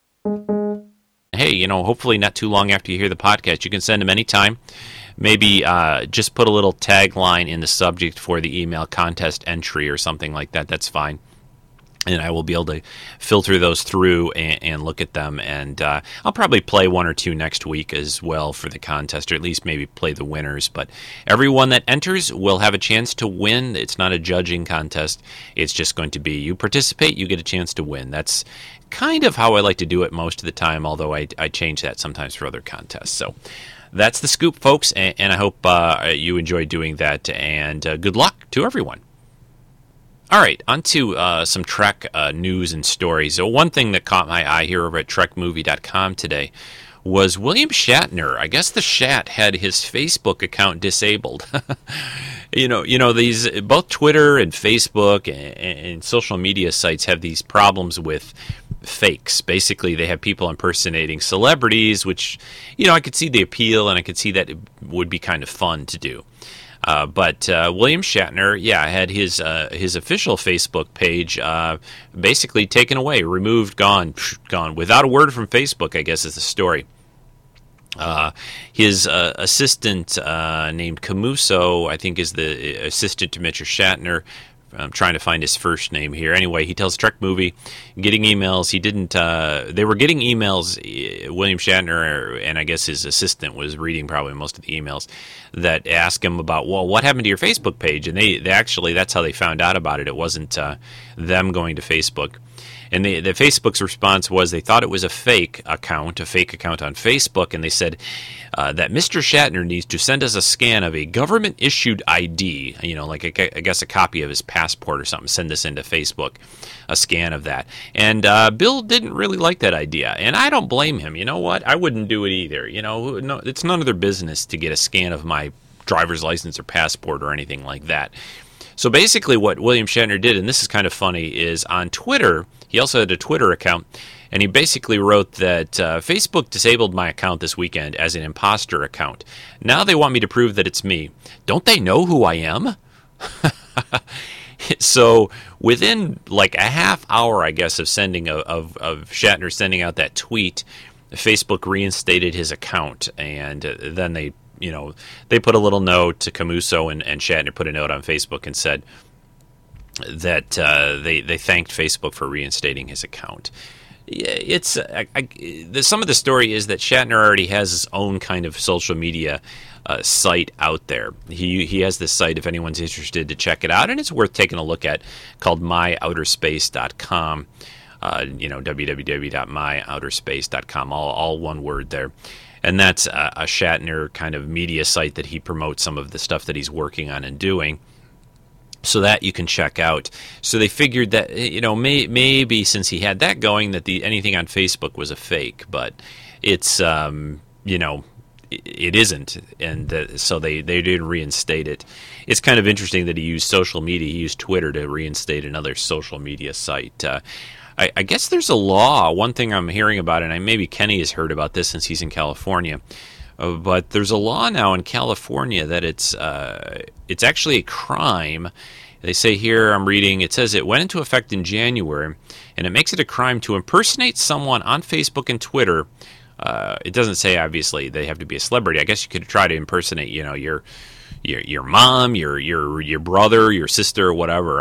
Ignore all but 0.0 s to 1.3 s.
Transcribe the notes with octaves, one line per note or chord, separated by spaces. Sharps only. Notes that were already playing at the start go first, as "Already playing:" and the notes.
G#3
G#3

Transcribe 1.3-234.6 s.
Hey, you know, hopefully not too long after you hear the podcast. You can send them anytime. Maybe uh, just put a little tagline in the subject for the email contest entry or something like that. That's fine and I will be able to filter those through and, and look at them. And uh, I'll probably play one or two next week as well for the contest, or at least maybe play the winners. But everyone that enters will have a chance to win. It's not a judging contest, it's just going to be you participate, you get a chance to win. That's kind of how I like to do it most of the time, although I, I change that sometimes for other contests. So that's the scoop, folks, and, and I hope uh, you enjoy doing that. And uh, good luck to everyone. All right, on to uh, some Trek uh, news and stories. So one thing that caught my eye here over at TrekMovie.com today was William Shatner. I guess the Shat had his Facebook account disabled. you know, you know these both Twitter and Facebook and, and, social media sites have these problems with fakes. Basically, they have people impersonating celebrities, which you know I could see the appeal and I could see that it would be kind of fun to do. Uh, but uh, William Shatner, yeah, had his uh, his official Facebook page uh, basically taken away, removed, gone, gone, without a word from Facebook. I guess is the story. Uh, his uh, assistant named Camuso, I think, is the assistant to Mr. Shatner. I'm trying to find his first name here. Anyway, he tells Trek Movie, getting emails. He didn't. Uh, they were getting emails. Uh, William Shatner and I guess his assistant was reading probably most of the emails that ask him about, well, what happened to your Facebook page? And they, they actually that's how they found out about it. It wasn't uh, them going to Facebook. And the, Facebook's response was they thought it was a fake account, a fake account on Facebook, and they said uh, that Mr. Shatner needs to send us a scan of a government issued ID, you know, like a, I guess a copy of his passport or something. Send this into Facebook, a scan of that. And uh, Bill didn't really like that idea, and I don't blame him. You know what? I wouldn't do it either. You know, no, it's none of their business to get a scan of my driver's license or passport or anything like that. So basically, what William Shatner did, and this is kind of funny, is on Twitter, he also had a Twitter account, and he basically wrote that uh, Facebook disabled my account this weekend as an imposter account. Now they want me to prove that it's me. Don't they know who I am? so within like a half hour, I guess, of sending of, of, of Shatner sending out that tweet, Facebook reinstated his account, and uh, then they you know, they put a little note to Camuso and, and Shatner put a note on Facebook and said that uh, they they thanked Facebook for reinstating his account. It's I, I, the, some of the story is that Shatner already has his own kind of social media uh, site out there. He he has this site if anyone's interested to check it out, and it's worth taking a look at called myouterspace.com. Uh, you know, www.myouterspace.com, all, all one word there and that's a, a Shatner kind of media site that he promotes some of the stuff that he's working on and doing so that you can check out. So they figured that you know may, maybe since he had that going that the anything on Facebook was a fake, but it's um, you know it isn't, and uh, so they they did reinstate it. It's kind of interesting that he used social media. He used Twitter to reinstate another social media site. Uh, I, I, guess there's a law. One thing I'm hearing about, and I, maybe Kenny has heard about this since he's in California, uh, but there's a law now in California that it's uh, it's actually a crime. They say here, I'm reading, it says it went into effect in January, and it makes it a crime to impersonate someone on Facebook and Twitter. Uh, it doesn't say obviously they have to be a celebrity. I guess you could try to impersonate, you know, your your your mom, your your your brother, your sister, whatever.